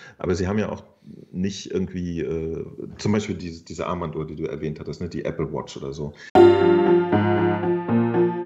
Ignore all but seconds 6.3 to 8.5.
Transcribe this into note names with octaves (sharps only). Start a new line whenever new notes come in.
G2 F4
F3
F3
G#2
F3
F3
A#2
F3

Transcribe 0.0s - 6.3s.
aber sie haben ja auch nicht irgendwie, äh, zum Beispiel diese, diese Armbanduhr, die du erwähnt hattest, ne, die Apple Watch oder so,